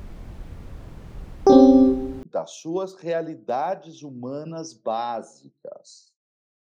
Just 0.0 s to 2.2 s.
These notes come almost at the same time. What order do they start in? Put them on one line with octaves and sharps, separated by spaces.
G4 C#4 C4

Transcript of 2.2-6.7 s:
Das suas realidades humanas básicas.